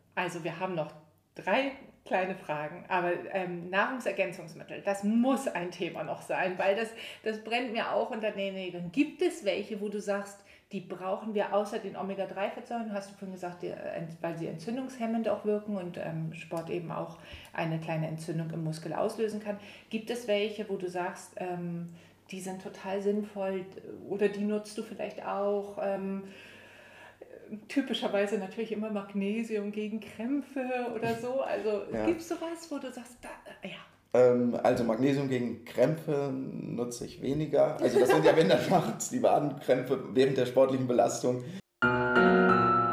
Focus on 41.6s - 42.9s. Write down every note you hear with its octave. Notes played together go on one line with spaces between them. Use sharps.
B2 F6
F#3 A#3 F6
A#2 E6